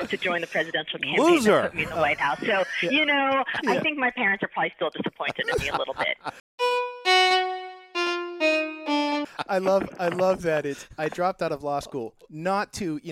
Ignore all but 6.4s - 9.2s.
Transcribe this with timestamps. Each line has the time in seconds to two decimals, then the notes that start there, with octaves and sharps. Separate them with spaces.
6.60 B4
7.05 F#4
7.95 F4
8.41 D#4
8.87 D4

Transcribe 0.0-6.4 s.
to join the presidential campaign loser. that put me in the White House. So you know, yeah. I think my parents are probably still disappointed in me a little bit.